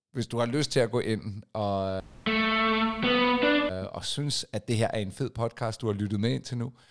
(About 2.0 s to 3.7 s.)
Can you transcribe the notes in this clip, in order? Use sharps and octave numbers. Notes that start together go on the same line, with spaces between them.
A3
B3
D4